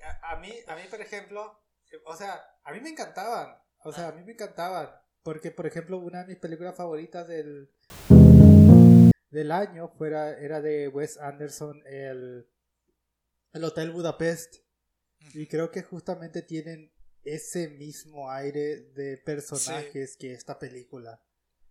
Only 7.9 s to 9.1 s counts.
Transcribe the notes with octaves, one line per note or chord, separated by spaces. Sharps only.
E2 C3 E3 G#3
F#2 D#3 G#3
A#2 F3 A#3